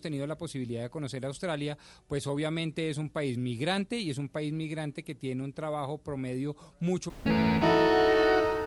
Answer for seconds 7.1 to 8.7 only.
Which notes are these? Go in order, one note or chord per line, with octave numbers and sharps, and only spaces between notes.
E3 A3 C#4 A#4
D#4 E4 F#4 A4 E5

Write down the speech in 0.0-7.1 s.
tenido la posibilidad de conocer Australia, pues obviamente es un país migrante y es un país migrante que tiene un trabajo promedio mucho